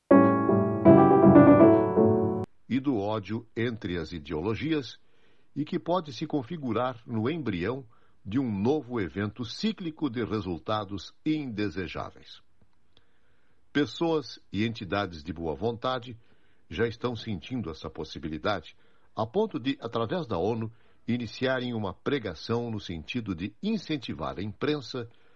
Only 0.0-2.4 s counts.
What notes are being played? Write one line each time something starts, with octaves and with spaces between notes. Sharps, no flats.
A2 G3 C#4
A2 G3
F#2 C#3 G3 E4
G4
G4
F#2 C#3 G3 E4
D4
D4
A2 F#3 A3 E4
A2 F#3 A3